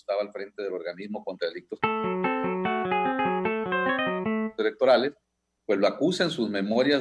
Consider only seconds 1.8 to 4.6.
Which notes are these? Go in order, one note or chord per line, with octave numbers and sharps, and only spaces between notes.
A3 A4
F#3
C4 A4
F#3
A3 F#4
F#3
G#4
C4
G#4
F#3
A3 A4
F#3
C5
C4 C#5
D#5
F#3
A3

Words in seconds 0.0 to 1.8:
estaba al frente del organismo contra delitos